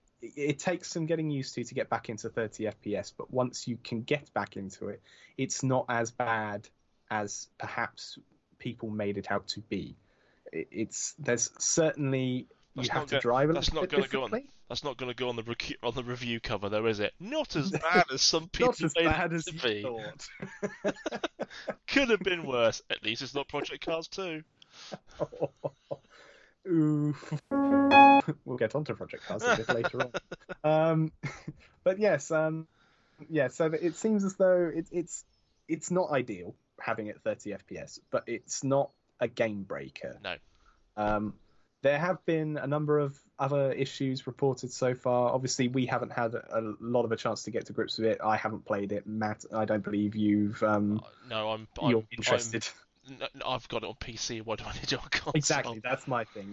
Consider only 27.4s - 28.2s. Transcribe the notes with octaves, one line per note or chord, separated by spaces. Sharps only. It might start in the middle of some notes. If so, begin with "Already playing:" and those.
C#4
C#4
C#4 G#5